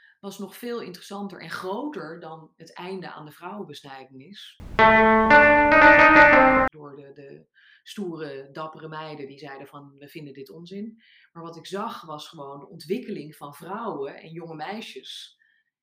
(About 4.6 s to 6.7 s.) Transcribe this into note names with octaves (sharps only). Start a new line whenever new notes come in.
A3
D4
D#4
D4
D#4
D4
C4